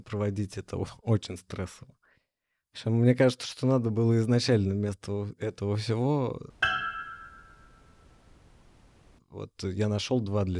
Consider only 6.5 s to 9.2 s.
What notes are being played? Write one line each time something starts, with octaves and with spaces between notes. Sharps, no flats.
E6 F6 G6 G#6 E7 F#7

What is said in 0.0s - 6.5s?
проводить, это очень стрессово. Общем, мне кажется, что надо было изначально вместо этого всего,